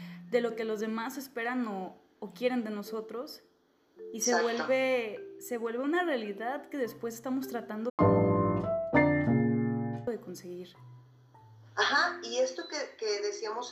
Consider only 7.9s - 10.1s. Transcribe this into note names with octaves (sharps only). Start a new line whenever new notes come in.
A1 G2 F3 D4 F4 C6
E5
F2 D3 D5 A#5 A6 C7
A#2 C#3